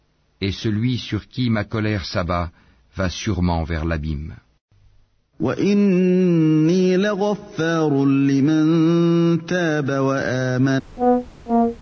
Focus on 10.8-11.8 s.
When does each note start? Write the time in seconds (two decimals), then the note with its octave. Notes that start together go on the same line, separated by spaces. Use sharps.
10.99 B3
11.48 A#3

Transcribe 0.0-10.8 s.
et celui sur qui ma colère s'abat va sûrement vers l'abîme.